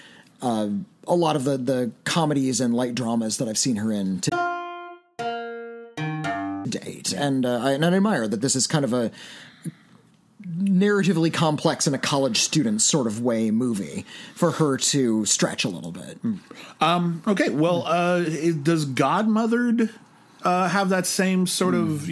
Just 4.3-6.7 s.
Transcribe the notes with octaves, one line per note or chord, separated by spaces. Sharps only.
F4
A#3
D#3
G2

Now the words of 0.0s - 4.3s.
Uh, a lot of the, the comedies and light dramas that I've seen her in to